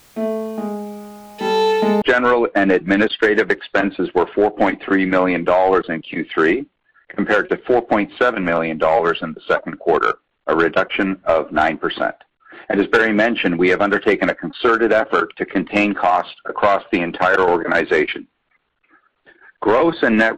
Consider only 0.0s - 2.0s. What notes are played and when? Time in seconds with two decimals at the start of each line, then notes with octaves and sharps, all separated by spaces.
0.16 A3
0.58 G#3
1.40 G3 A4
1.82 G#3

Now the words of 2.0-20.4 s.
general, and administrative expenses were $4.3 million in Q3 compared to $4.7 million in the second quarter, a reduction of 9%. And As Barry mentioned, we have undertaken a concerted effort to contain costs across the entire organization. Gross and net